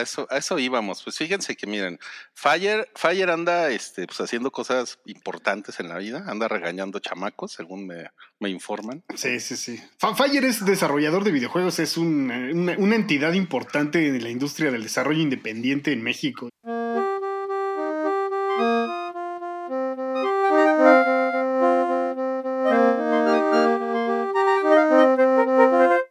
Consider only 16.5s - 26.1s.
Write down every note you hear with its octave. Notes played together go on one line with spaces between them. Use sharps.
A#3
G4
G4
G4
D#4
G4
G4
C6
A#3 D#6
F4
F4
F4
C4
C4
D#6
G4 C6
G5
D#4
A#5
G5
C4
F5
C4
C4
F4
C4
C4
C4
D#5
A#3 C5
D#4
C6
G4 F6
D#6
A#3 F6
A#3
C6
G4
G4 A#5
A#5
G5
D#4
D#5
F5
C4
D#5
C4 C5
A#4
C4
A#4
F4
C5
C5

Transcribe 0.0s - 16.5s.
eso, a eso íbamos. Pues fíjense que miren, Fire, Fire anda este, pues haciendo cosas importantes en la vida, anda regañando chamacos, según me, me informan. Sí, sí, sí. Fire es desarrollador de videojuegos, es un, eh, una, una entidad importante en la industria del desarrollo independiente en México